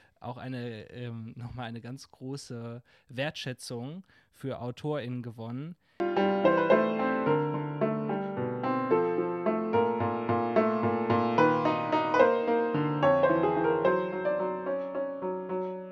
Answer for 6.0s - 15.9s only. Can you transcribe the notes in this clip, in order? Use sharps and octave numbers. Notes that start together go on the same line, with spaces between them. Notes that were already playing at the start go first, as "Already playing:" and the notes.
Already playing: G3 F4
G3
E3 C5
B4
A3 C5
C4
D3 A#4
D3
A3
G3
B2
C4
F3 A4
F3
A3
A#2 A#4
A#2
A#2
A3
A#2
A#2
D#3 B4
D#4
D#4
B4
A#3 C5
A#3
D3
F2 C#5
C5
E3
G#4
E3
A#4
F#3 C5
F#3
D5
F#3
C#4
C#4
F#3
F#3